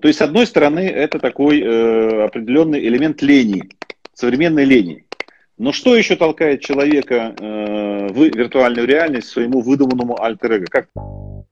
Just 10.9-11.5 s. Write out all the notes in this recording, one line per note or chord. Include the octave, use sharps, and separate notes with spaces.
G1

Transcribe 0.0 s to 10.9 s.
То есть, с одной стороны, это такой э, определенный элемент лени, современной лени. Но что еще толкает человека э, в виртуальную реальность, своему выдуманному альтер-эго? Как